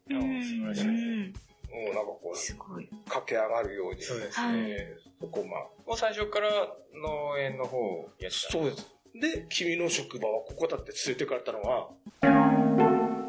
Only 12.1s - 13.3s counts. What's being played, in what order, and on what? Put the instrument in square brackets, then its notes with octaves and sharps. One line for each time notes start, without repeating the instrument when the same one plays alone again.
[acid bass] D#3 [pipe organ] A3 A#3 C4 [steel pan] C#4 F5 G#5
[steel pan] F#4 A4